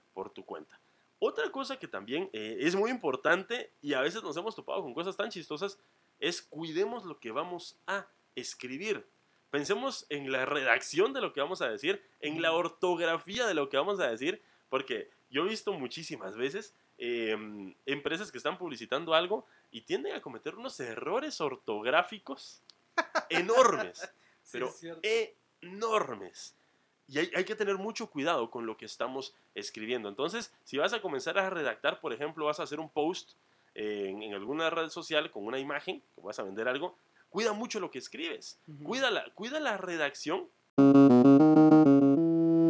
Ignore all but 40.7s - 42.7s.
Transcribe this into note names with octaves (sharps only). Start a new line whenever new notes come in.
C#3
C#3
B2
C#3
D#3
D#3
D#3
C#3
C#3
E3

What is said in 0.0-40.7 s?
por tu cuenta. Otra cosa que también eh, es muy importante y a veces nos hemos topado con cosas tan chistosas es cuidemos lo que vamos a escribir. Pensemos en la redacción de lo que vamos a decir, en la ortografía de lo que vamos a decir, porque yo he visto muchísimas veces eh, empresas que están publicitando algo y tienden a cometer unos errores ortográficos enormes Sí, pero enormes. Y hay, hay que tener mucho cuidado con lo que estamos escribiendo. Entonces, si vas a comenzar a redactar, por ejemplo, vas a hacer un post eh, en, en alguna red social con una imagen, que vas a vender algo, cuida mucho lo que escribes. Cuida la, cuida la redacción.